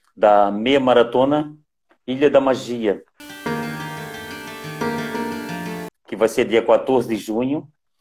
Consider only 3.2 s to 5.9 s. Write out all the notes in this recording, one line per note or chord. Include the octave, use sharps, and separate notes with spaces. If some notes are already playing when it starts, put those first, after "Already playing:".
Already playing: D4
G4
D#3 A#3
D#3
G4
A3
G4
D4
A3
D#3
A#3 G4
A3
A#3 D4
D4
F3
A3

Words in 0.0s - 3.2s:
da meia maratona Ilha da Magia,